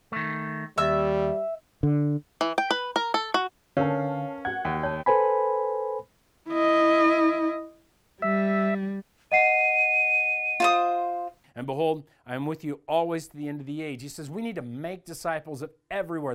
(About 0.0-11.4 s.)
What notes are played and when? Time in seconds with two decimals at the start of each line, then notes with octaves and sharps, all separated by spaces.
0.12 D#3 A3
0.78 D#2 G3 E5 E6
1.83 D3
2.41 E3
2.58 G5
2.71 B4
2.96 A#4
3.14 A4
3.34 F#4
3.77 D3 C#4 A#4 B4 C#5 F5 A5
4.45 F#4 F#5 G#6
4.65 D#2
4.83 C#5 G5 A5
5.06 A4 B4 C5 G#5 B5
6.49 E4 D#5
8.22 G3 E5
9.32 D#5 F#5 C7 D#7
10.60 F4 C5 D#6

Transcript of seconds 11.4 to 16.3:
And behold, I am with you always to the end of the age. He says we need to make disciples of everywhere.